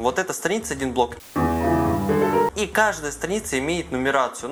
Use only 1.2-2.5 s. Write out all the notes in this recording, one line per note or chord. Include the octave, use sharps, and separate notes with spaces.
E2
C#3 E3
G2
D3
A4
A#4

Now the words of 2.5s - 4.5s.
И каждая страница имеет нумерацию.